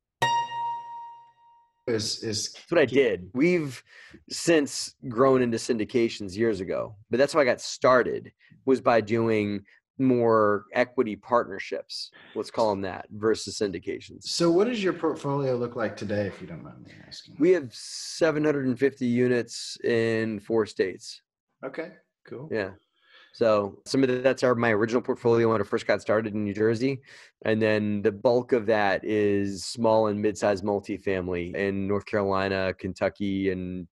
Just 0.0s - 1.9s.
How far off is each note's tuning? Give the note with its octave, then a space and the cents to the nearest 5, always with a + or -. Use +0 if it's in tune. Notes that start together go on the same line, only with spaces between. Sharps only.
A#5 +10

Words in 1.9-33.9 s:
Is is that's what I did. We've since grown into syndications years ago, but that's how I got started was by doing more equity partnerships. Let's call them that versus syndications. So what does your portfolio look like today, if you don't mind me asking? We have 750 units in four states. Okay, cool. Yeah. So some of that's our my original portfolio when I first got started in New Jersey, and then the bulk of that is small and mid-sized multifamily in North Carolina, Kentucky, and